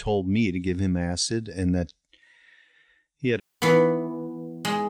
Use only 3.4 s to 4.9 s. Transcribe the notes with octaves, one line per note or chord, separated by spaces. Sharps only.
E3 B3
G#3